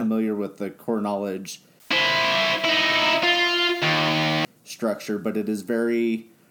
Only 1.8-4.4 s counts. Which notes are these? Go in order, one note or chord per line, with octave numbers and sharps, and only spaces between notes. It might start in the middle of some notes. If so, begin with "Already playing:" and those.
E4 C5
D#4 E4
F4
D#2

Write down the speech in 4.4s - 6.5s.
structure, but it is very